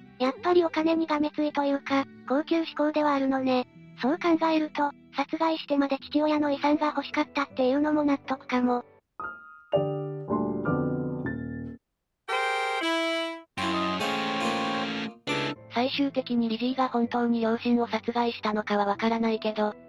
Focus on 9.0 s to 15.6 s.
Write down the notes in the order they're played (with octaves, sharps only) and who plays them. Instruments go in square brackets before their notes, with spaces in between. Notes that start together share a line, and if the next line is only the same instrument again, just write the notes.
[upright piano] D#6 F6
D3 G4 D5 F7
D2 A#2 G3 D4 F#4 C6
F2 B2 D3 B3 D6 F6
D#1 A6
[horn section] G4 G#4 A#4 C5 G5
E4
[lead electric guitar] F#2 [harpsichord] E4 G5 [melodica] F4 C#5 C6
[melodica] D#5 C6
[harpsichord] G#3 D#5 F5 [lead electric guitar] A3 C#4 [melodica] C5 C#5 G5
[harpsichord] A#3 D#4 F4
[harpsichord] C#2 D6 [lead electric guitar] D4 E4 [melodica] A4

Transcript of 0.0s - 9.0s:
やっぱりお金にがめついというか、高級志向ではあるのね。そう考えると、殺害してまで父親の遺産が欲しかったっていうのも納得かも。